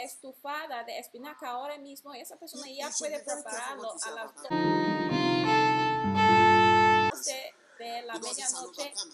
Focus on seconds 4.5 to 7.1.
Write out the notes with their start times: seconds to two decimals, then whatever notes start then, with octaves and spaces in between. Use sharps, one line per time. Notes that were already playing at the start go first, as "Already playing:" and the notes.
Already playing: D3 F3 D#4
4.64 D#3 G3
4.87 D3 F3
5.10 C3 D#3 F4
5.46 A4
6.04 G2
6.16 A4
6.27 G2 A#2